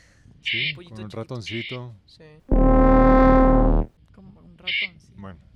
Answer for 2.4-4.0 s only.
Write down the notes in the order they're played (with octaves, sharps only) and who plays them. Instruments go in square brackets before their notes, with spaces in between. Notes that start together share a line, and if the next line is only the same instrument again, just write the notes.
[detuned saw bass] D#1 [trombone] C4